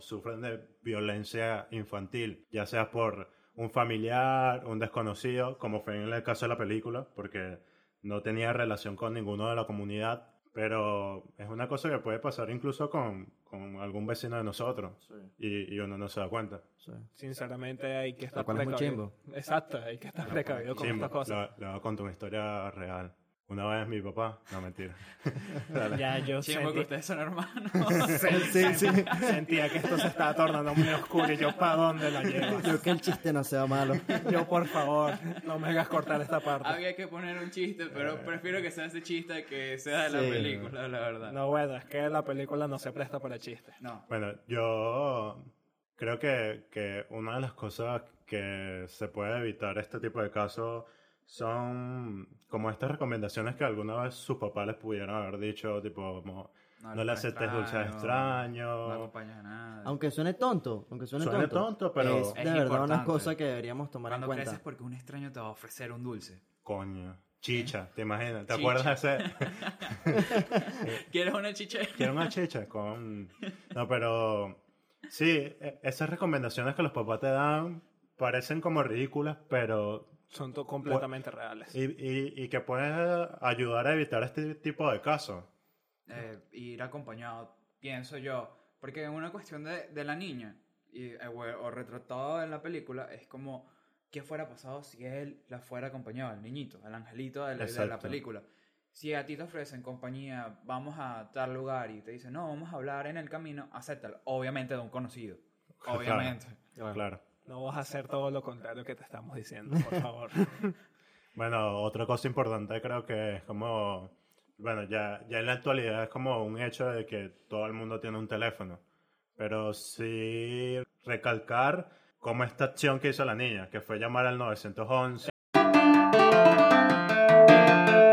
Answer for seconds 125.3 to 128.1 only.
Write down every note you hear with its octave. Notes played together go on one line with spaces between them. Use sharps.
G2 E4 G4
G2 D4 F4
G2
A3
G4
F3 F4
E4
G2
D4
G2 C4
F3
A3
E2
F3 A#3 D4
F3
A3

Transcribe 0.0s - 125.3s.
sufren de violencia infantil, ya sea por un familiar, un desconocido, como fue en el caso de la película, porque no tenía relación con ninguno de la comunidad, pero es una cosa que puede pasar incluso con, con algún vecino de nosotros y, y uno no se da cuenta. Sí. Sinceramente hay que estar Lo cual es muy precavido. Exacto, hay que estar precavido con Chimbo, estas cosas. le voy a contar una historia real. Una vez mi papá, no mentira. Ya yo Chimbo, que sentí, ustedes son hermanos. sen- sen- sentía que esto se estaba tornando muy oscuro y yo para dónde la llevo. Yo que el chiste no sea malo. Yo por favor, no me hagas cortar esta parte. Había que poner un chiste, pero prefiero que sea ese chiste que sea de la Sí. película, la verdad. No, bueno, es que la película no se presta para chistes. No. Bueno, yo creo que, que una de las cosas que se puede evitar este tipo de casos son como estas recomendaciones que alguna vez sus papás les pudieron haber dicho, tipo, como, no, le aceptes dulces No extraños. acompañas a nadie. Aunque suene tonto, aunque suene, Suene tonto, tonto, pero- es de Es verdad una cosa que deberíamos tomar Cuando en cuenta. creces porque un extraño te va a ofrecer un dulce. Coño, chicha, ¿te imaginas? ¿Te Chicha. acuerdas de ese? ¿Quieres una chiche? Quiero una chicha con... No, pero... Sí, e- esas recomendaciones que los papás te dan parecen como ridículas, pero... Son to- completamente reales. Y, y, y que pueden ayudar a evitar este tipo de casos. Eh, ir acompañado, pienso yo. Porque una cuestión de, de la niña, y, eh, o, o retratado en la película, es como, ¿qué fuera pasado si él la fuera acompañado, el niñito, el angelito de la, de la película? Si a ti te ofrecen compañía, vamos a tal lugar y te dicen, no, vamos a hablar en el camino, acéptalo. Obviamente de un conocido. Obviamente. Claro. No vas a hacer todo lo contrario que te estamos diciendo, por favor. Bueno, otra cosa importante creo que es como, bueno, ya, ya en la actualidad es como un hecho de que todo el mundo tiene un teléfono, pero sí recalcar como esta acción que hizo la niña, que fue llamar al 911.